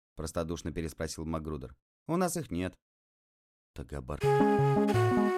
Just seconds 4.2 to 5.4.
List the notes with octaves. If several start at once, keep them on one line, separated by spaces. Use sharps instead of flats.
C#3 G#4
G#3 C#4
C#3
G#3 C#4
G#4
A2 F#4
B3
G#3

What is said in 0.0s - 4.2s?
простодушно переспросил Магрудер. «У нас их нет». Тагабар